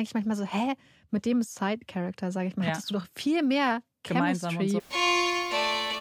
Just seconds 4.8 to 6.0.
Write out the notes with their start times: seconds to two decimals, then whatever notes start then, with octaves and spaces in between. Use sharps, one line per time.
4.90 F4 C#6
5.50 A3 D5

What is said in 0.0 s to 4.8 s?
denke ich manchmal so, hä, mit dem Side-Character, sage ich mal, Ja. hattest du doch viel mehr Gemeinsam und Chemistry